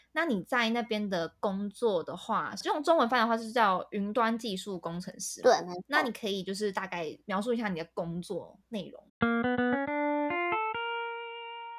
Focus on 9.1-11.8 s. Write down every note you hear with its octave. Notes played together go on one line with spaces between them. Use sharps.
A#3
B3
B3
C#4
D4
F4
A4
A#4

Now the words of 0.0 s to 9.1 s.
那你在那边的工作的话，用中文翻的话是叫云端技术工程师。对，那你可以就是大概描述一下你的工作内容。